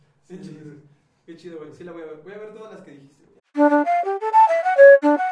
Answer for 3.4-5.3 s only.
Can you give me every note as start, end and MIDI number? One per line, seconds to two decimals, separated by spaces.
3.56 3.69 62
3.70 3.82 62
3.85 4.03 77
4.04 4.16 67
4.20 4.28 69
4.32 4.47 81
4.48 4.63 76
4.64 4.76 78
4.77 4.94 73
5.02 5.15 62
5.17 5.29 78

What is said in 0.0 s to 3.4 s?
Sí, chido. Qué chido, güey. Sí, la voy a ver. Voy a ver todas las que dijiste, güey.